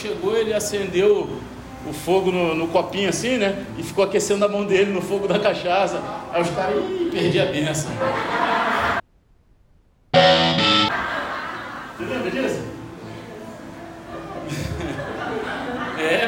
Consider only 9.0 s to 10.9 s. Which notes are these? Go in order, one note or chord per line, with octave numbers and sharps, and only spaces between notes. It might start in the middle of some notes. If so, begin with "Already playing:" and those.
E2 C#5 F#5
G#2 A4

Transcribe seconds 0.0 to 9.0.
chegou, ele acendeu o fogo no, no, copinho assim, né? E ficou aquecendo a mão dele no fogo da cachaça. Aí os caras, ih, perdi a benção.